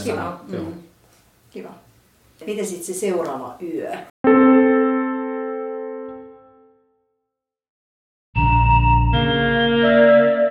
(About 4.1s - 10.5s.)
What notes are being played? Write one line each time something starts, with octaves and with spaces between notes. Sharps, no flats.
C4 A4
A#1 D3 A#5 E7
C#3 A#3 F5 G7
D5 E5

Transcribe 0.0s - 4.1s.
Kiva. Mm. Kiva. Miten sitten se seuraava yö?